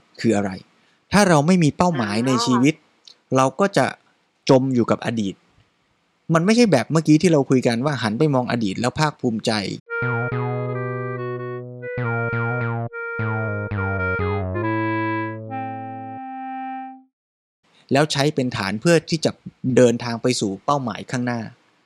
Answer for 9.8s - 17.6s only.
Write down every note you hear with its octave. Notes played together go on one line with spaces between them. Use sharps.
A#4
B2
A#2
B2
B2 G#4
G#4
G4
F#4
F#4
B4
B2
A#2 A#4
A#2
B2
A#2
A#4
A2
G#2
G#2
G2 A#4
F#2 A#4
F#2 G#4
G2
F#2
G#2 F4
A2 E4
C4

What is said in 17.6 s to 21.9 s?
แล้วใช้เป็นฐานเพื่อที่จะเดินทางไปสู่เป้าหมายข้างหน้า